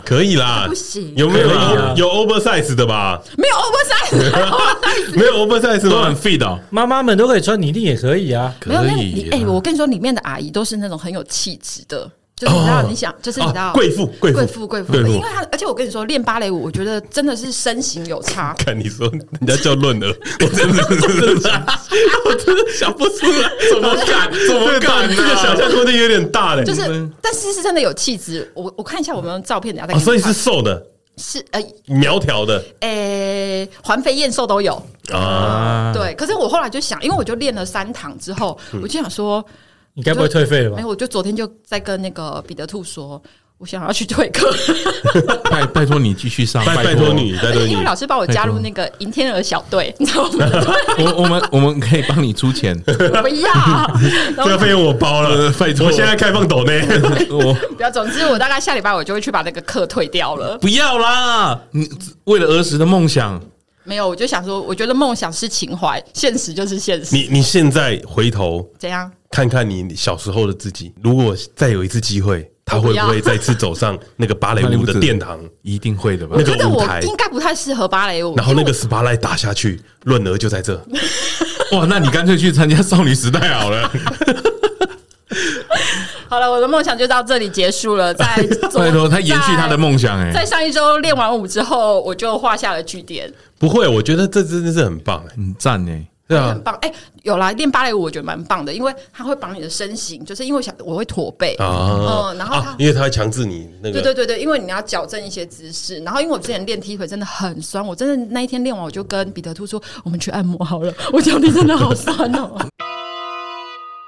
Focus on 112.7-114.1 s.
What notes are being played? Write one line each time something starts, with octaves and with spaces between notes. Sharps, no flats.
F4 B4 E5 D#6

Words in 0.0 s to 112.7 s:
可以啦，不行有没有 有 oversize 的吧？没有 oversize， 没有 oversize 都很吗？fit 哦，妈妈们都可以穿，你一定也可以啊。没有，那可以你哎、我跟你说，里面的阿姨都是那种很有气质的，就是你知道，哦你想，就是你知道，哦贵妇贵妇贵妇，贵妇，贵妇因为她，而且我跟你说，练芭蕾舞，我觉得真的是身形有差。看你说人家叫论儿，我真的是 真的，我真的想不出来， 怎么敢？怎么敢？这个想象空间有点大嘞，就是，但是是真的有气质。我我看一下我们照片，等一下再哦，所以。是瘦的、是呃，苗条的诶，环肥燕瘦都有。啊。对，可是我后来就想，因为我就练了三堂之后，我就想说，你该不会退费了吧没有，？我就昨天就在跟那个彼得兔说，我想要去退课。拜 拜托你继续上，拜拜托你，拜托你因为，老师把我加入那个银天鹅小队，你知道吗？我我们我们可以帮你出钱，不要，这个费用我包了，拜托我现在开放抖内，我不要。总之，我大概下礼拜我就会去把那个课退掉了。不要啦！你为了儿时的梦想，没有，我就想说，我觉得梦想是情怀，现实就是现实。你你现在回头怎样？看看你小时候的自己，如果再有一次机会，他会不会再次走上 那个芭蕾舞的殿堂？一定会的吧那？个舞台应该不太适合芭蕾舞。然后那个因为 SPA 来打下去，润儿就在这。哇，那你干脆去参加少女时代好了。好了，我的梦想就到这里结束了。在拜托他延续他的梦想哎、在上一周练完舞之后，我就画下了句点，不会，我觉得这真的是很棒哎，很赞哎、对啊很，棒。哎、有啦练芭蕾舞，我觉得蛮棒的，因为它会绑你的身形，就是因为想我会驼背啊嗯，然后它啊，因为它会强制你那个，对对对对，因为你要矫正一些姿势，然后因为我之前练踢腿真的很酸，我真的那一天练完我就跟彼得兔说，我们去按摩好了，我脚底真的好酸哦。